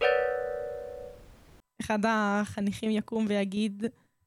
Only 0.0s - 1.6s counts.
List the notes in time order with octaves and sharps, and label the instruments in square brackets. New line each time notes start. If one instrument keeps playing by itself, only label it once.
[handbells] A#4 B4 C#5 D5 F#5 A6